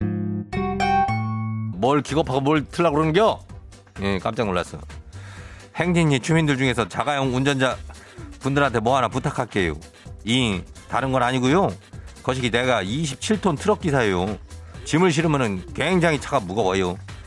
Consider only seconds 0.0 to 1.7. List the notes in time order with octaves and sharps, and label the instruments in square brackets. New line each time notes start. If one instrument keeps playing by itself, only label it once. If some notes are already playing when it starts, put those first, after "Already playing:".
[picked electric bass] G#2 F3
[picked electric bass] F1 G3 [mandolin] F#4
[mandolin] F#4 G5
[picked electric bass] A2 [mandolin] C#6